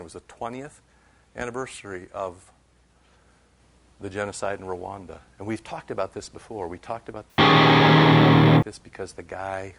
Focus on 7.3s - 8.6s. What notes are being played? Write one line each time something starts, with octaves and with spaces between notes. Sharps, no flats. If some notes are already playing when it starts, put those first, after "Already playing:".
A#2 D#3 C#4 G4 G#4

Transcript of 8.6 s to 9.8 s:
this because the guy,